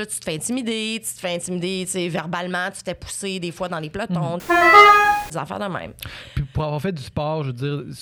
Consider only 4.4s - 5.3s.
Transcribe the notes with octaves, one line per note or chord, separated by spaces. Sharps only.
F4
E5
G#4
G#5